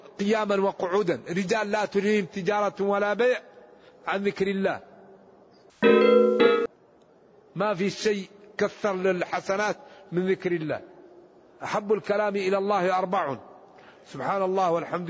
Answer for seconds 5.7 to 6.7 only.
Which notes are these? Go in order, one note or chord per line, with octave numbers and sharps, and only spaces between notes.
A3 C#4 F#4 A4 A#4
B4
B3 D#4 G#4 A#4